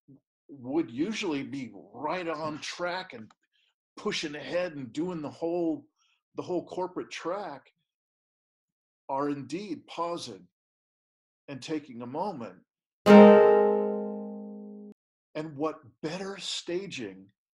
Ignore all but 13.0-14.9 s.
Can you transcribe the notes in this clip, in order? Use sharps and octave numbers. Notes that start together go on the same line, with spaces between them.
G#3 C4 A4 A#4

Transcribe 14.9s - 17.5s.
And what better staging